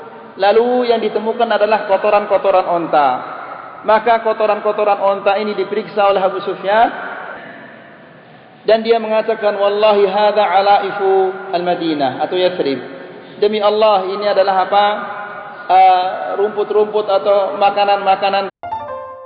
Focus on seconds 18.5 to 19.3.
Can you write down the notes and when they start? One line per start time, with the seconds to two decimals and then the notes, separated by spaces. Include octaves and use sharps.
18.63 F5
18.71 A5
18.80 D5
18.88 C5